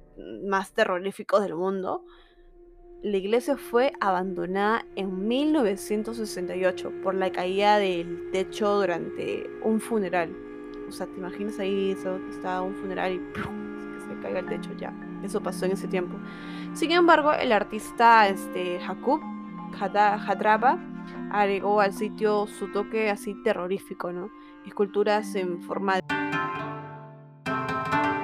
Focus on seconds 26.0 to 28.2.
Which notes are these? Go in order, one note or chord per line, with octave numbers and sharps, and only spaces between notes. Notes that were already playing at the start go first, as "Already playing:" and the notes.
Already playing: D3
D4 G4
C4 F4
D3 A3
C3 A3 C4
C4
C4
A3 D4
G4